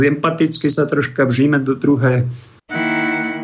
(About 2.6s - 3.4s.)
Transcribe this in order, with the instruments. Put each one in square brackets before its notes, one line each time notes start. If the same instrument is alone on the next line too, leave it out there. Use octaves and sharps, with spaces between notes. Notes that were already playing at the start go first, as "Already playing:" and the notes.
[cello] D#3 A#3 [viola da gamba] E4 [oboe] F#5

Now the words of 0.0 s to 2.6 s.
Empaticky sa troška vžíme do druhé,